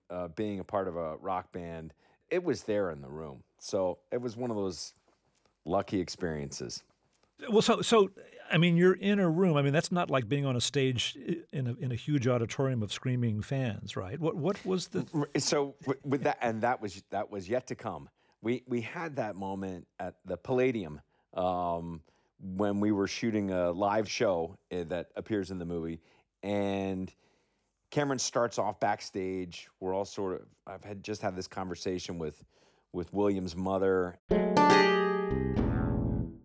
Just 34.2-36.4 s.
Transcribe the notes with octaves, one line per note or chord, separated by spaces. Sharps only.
F#3 G#3 A3
D4
G4 G#4 D#5
C2
E1 A1 E2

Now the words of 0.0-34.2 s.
uh, being a part of a rock band, it was there in the room. So it was one of those lucky experiences. Well, so so I mean, you're in a room. I mean, that's not like being on a stage in a in a huge auditorium of screaming fans, right? What what was the so with that and that was that was yet to come. We we had that moment at the Palladium um, when we were shooting a live show eh, that appears in the movie, and Cameron starts off backstage. We're all sort of I've had just had this conversation with with William's mother,